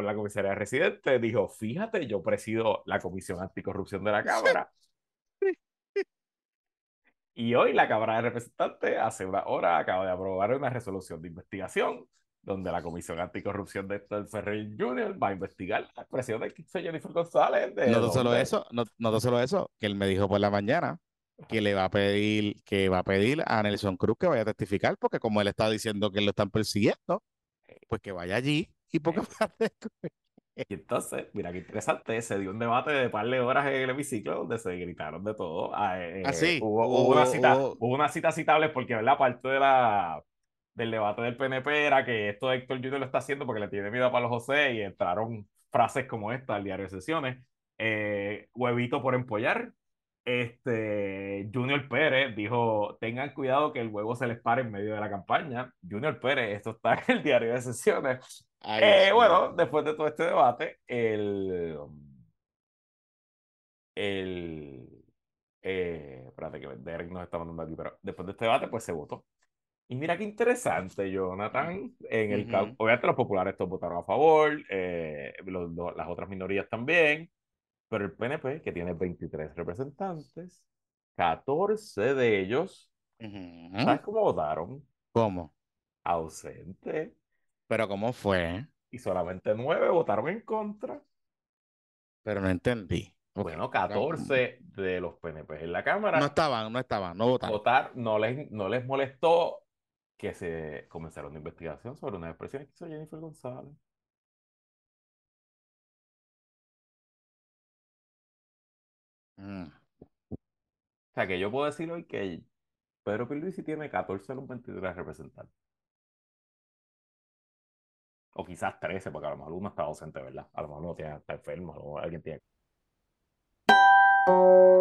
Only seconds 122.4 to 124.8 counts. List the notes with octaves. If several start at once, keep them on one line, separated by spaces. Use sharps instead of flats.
G5 B5
F#3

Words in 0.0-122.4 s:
la comisaría de residentes, dijo, fíjate, yo presido la Comisión Anticorrupción de la Cámara. Y hoy la Cámara de Representantes, hace una hora, acaba de aprobar una resolución de investigación donde la Comisión Anticorrupción de Héctor Ferrer Jr. va a investigar la expresión de Jennifer González. De No solo eso, no, no solo eso, que él me dijo por la mañana que le va a pedir, que va a pedir a Nelson Cruz que vaya a testificar, porque como él está diciendo que lo están persiguiendo, pues que vaya allí y porque Y entonces, mira qué interesante, se dio un debate de par de horas en el hemiciclo donde se gritaron de todo. Ah, eh, Ah, sí. hubo, una cita, hubo una cita citable porque, ¿verdad? Parte de la, del debate del PNP era que esto Héctor Junior lo está haciendo porque le tiene miedo a Pablo José y entraron frases como esta al diario de sesiones. Eh, huevito por empollar. Este, Junior Pérez dijo, tengan cuidado que el huevo se les pare en medio de la campaña. Junior Pérez, esto está en el diario de sesiones. Ay, Eh, bueno, después de todo este debate, el, el, eh, espérate que Derek nos está mandando aquí, pero después de este debate, pues se votó. Y mira qué interesante, Jonathan. En el, Ujú. obviamente los populares todos votaron a favor, eh, los- los- las otras minorías también, pero el PNP, que tiene 23 representantes, 14 de ellos, Ujú. ¿sabes cómo votaron? ¿Cómo? Ausente. Pero ¿cómo fue? Y solamente 9 votaron en contra. Pero no entendí. Bueno, 14 de los PNP en la Cámara No estaban, no estaban, no votaron. votar no les, no les molestó que se comenzara una investigación sobre unas expresiones que hizo Jennifer González. Mm. O sea, que yo puedo decir hoy que Pedro Pierluisi tiene 14 de los 23 representantes. O quizás 13, porque a lo mejor uno está ausente, ¿verdad? A lo mejor uno tiene, está enfermo, a lo mejor alguien tiene